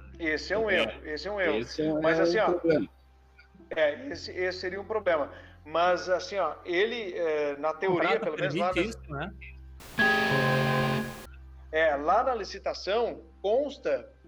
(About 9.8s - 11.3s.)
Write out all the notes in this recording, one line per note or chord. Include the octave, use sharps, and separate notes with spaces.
A3 G4 G#4 G#6
C#3 C5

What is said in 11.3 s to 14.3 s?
é, lá na licitação, consta